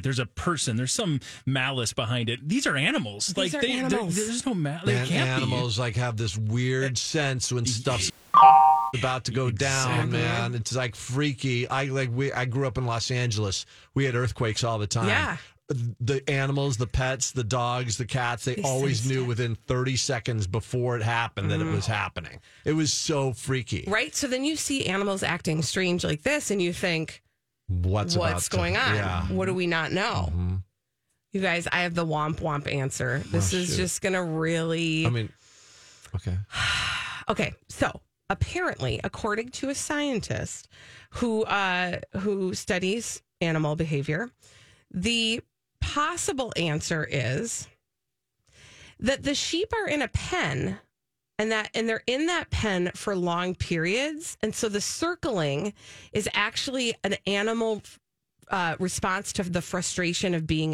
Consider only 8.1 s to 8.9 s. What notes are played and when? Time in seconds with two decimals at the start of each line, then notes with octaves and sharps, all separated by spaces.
8.34 D6
8.37 C6
8.39 A#5
8.42 G5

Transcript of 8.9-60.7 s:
about to go down man it's like freaky i like we i grew up in los angeles we had earthquakes all the time Yeah. the animals, the pets, the dogs, the cats, they They always knew it. Mm-hmm. within 30 seconds before it happened that it was happening. It was so freaky. Right? So then you see animals acting strange like this and you think, What's, what's to- going on? Yeah. Mm-hmm. What do we not know? You guys, I have the womp womp answer. This Oh, is shoot. just going to really. I mean, okay. Okay, so apparently, according to a scientist who uh, who studies animal behavior, the possible answer is that the sheep are in a pen and that and they're in that pen for long periods. And so the circling is actually an animal uh, response to the frustration of being